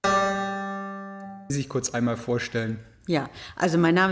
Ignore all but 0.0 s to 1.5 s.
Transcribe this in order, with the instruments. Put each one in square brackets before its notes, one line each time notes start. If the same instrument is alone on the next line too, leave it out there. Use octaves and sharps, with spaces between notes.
[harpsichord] G3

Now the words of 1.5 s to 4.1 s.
sich kurz einmal vorstellen. Ja, also mein Name